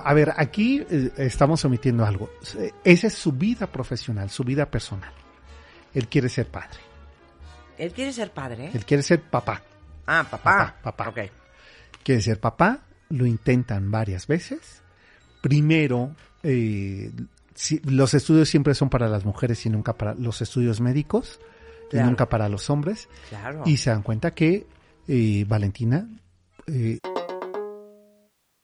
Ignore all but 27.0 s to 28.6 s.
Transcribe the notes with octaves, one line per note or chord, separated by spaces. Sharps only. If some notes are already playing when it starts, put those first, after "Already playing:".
F#3
F3
F#3
F#3
G#3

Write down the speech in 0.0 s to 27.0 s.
a ver, aquí eh, estamos omitiendo algo. Esa es su vida profesional, su vida personal. Él quiere ser padre, Él quiere ser padre. él quiere ser papá, Ah, papá. Papá, papá. Ok. quiere ser papá, lo intentan varias veces. Primero, eh, si- los estudios siempre son para las mujeres y nunca para los estudios médicos Claro. y nunca para los hombres. Claro. Y se dan cuenta que eh, Valentina eh,